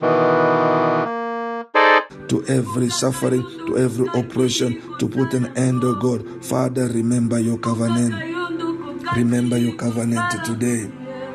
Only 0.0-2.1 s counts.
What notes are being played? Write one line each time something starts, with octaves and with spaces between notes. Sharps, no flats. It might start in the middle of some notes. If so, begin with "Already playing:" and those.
B2 D#3 E3
A#3
D#4 G#4 A4 C5 D5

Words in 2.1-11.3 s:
to every suffering, to every oppression, to put an end, oh God. Father, remember your covenant. Remember your covenant today.